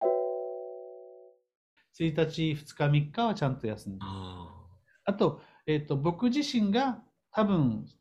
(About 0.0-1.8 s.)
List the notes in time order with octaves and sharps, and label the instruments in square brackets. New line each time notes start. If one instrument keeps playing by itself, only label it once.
[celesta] F#4 B4 C#5 E5 G5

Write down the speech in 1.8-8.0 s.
1日、2日、3日はちゃんと休んで。ああと、えっと、僕自身が多分、